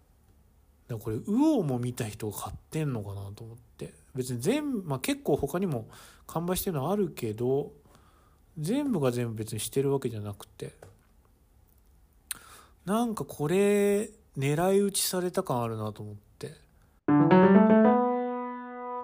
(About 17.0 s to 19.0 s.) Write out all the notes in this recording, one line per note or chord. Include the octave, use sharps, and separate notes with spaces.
D3
E3
F#3
G3
A3
A3
B3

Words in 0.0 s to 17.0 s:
だこれ、ウオも見た人が買ってんのかなと思って。別に全、まあ結構他にも完売してるのはあるけど、全部が全部別にしてるわけじゃなくて。なんかこれ、狙い撃ちされた感あるなと思って、